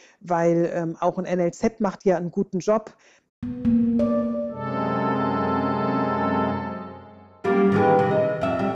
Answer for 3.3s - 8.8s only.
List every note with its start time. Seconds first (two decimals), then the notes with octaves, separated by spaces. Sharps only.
3.43 B3
3.65 A#3
3.99 D5
4.50 F#2 C3 G#3 A4
7.44 F#2 G3 A#3
7.72 D#3 E3 G#3
7.99 C3
8.11 D#5
8.41 F2 E5
8.59 G3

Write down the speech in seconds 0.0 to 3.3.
weil ähm, auch ein NLZ macht ja einen guten Job.